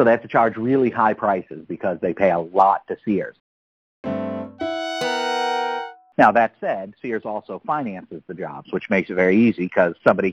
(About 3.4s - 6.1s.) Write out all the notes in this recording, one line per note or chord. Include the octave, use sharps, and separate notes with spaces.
G2 A3 C4
E4 F#5
B3 A#4 G5